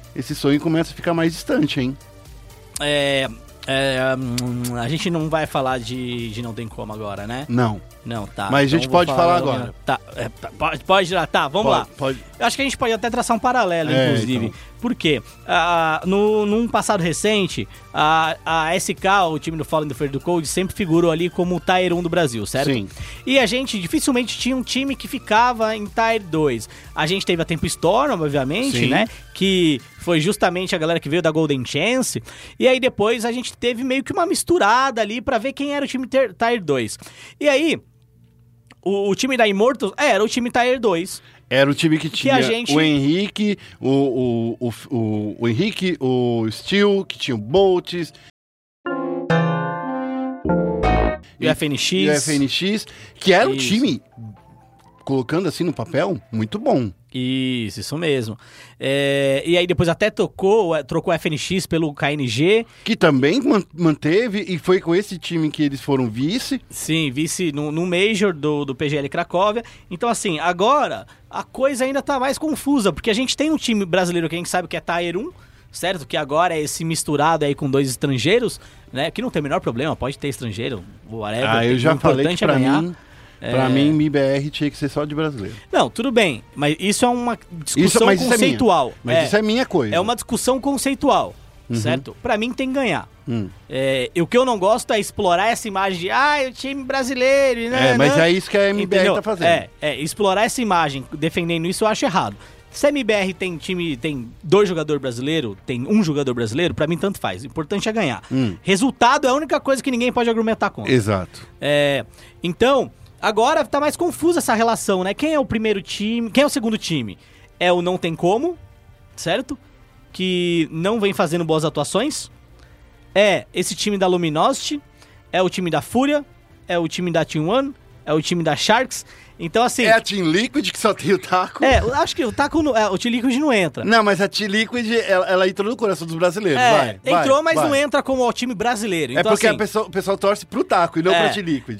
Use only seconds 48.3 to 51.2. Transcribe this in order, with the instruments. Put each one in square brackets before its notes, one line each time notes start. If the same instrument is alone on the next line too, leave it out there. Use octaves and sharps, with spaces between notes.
[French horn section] E3 C4 C#4 [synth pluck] F4
[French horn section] C#3 [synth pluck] E3 [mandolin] D4 F4 C5
[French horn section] C4
[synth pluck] D#2 F3 [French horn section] E3 A#3 A4
[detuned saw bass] A1 [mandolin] D#4 F#4 D#5